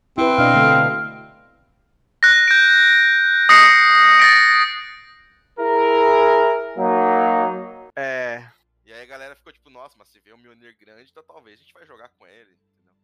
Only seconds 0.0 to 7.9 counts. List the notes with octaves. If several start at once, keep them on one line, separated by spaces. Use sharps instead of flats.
C4 E4 B4
B2 D4 D#5 F5
D3 A3
F#6 A#6
G6 D7
D#6 A#6 C7 C#7
A6 A#6 D7
E4 G#4 A#4
F#3 A#3 D#4